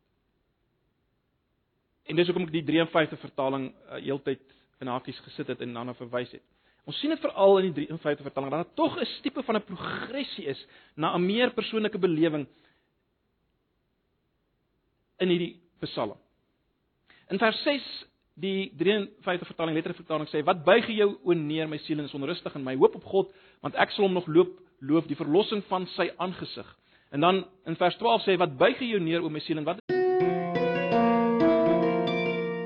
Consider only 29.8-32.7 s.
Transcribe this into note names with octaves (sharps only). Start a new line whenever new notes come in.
F#4
F3
B4
C#5
A#3
E4
F3
A#4
D6
A#4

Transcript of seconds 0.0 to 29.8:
En dis hoekom ek die 53 vertaling uh, heeltyd in hakies gesit het en daarna verwys het. Ons sien dit veral in die 53 vertaling dat daar tog 'n tipe van 'n progressie is na 'n meer persoonlike belewing in hierdie Psalm. In vers 6 die 53 vertaling letterlik vertaling sê wat buig jou o neer my siel en is onrustig in my hoop op God want ek sal hom nog loop loof die verlossing van sy aangesig. En dan in vers 12 sê wat buig jou neer o my siel en wat